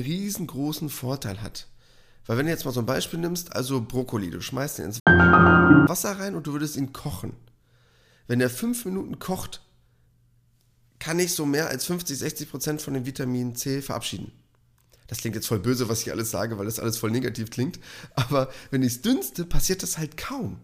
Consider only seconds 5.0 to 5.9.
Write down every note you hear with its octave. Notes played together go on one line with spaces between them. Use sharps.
F2 G6
F6
D#6
F2
F6
D3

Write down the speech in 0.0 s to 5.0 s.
riesengroßen Vorteil hat. Weil wenn du jetzt mal so ein Beispiel nimmst, also Brokkoli, du schmeißt ihn ins